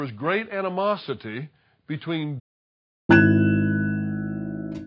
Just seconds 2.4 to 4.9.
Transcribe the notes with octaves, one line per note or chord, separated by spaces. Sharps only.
G#1 E4 F#6 G#6 E7